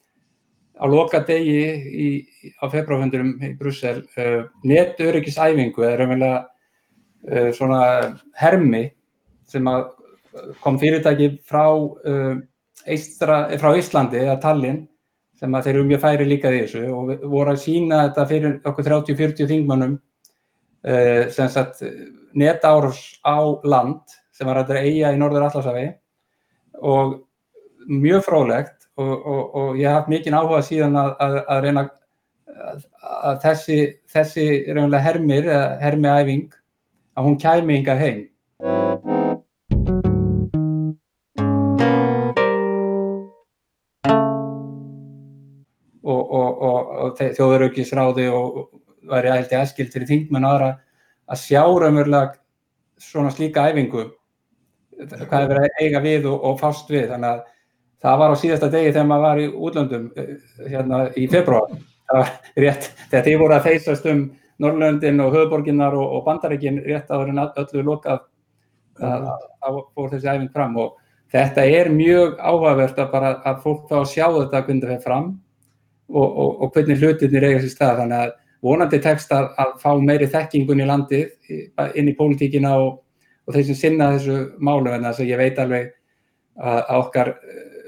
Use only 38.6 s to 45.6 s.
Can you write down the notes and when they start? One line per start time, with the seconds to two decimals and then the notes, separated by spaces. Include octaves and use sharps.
38.61 G#2 F#3 C4 E4 B4 C#5
39.05 E3 G#3 B3 C4 D#4
39.71 D1 G1 C2
39.85 E1 C3 F#3
40.04 D2 G#2 F#3
40.54 D#3
41.38 G#2 C#4
41.79 B2 A#3 B3
42.37 G3 A#4 C5 D5
44.04 C#3 A3